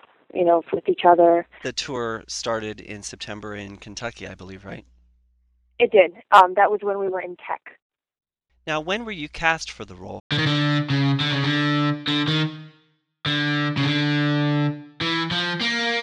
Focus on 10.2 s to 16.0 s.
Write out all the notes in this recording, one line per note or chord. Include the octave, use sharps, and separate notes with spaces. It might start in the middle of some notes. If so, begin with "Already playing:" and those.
D3
D#3
D3
C#3
D3
C#3
D3
D3
D#3
D3
C#3
D3
E3
F3
A#3